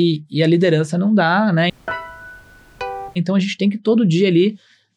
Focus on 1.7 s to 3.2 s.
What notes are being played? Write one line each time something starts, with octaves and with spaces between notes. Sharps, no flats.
E5 B5 F#6
G4 B4